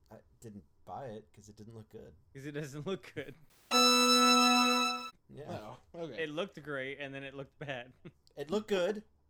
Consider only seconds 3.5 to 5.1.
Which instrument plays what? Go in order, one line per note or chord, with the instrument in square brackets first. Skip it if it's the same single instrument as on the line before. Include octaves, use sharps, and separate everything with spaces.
[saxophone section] B3 [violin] E6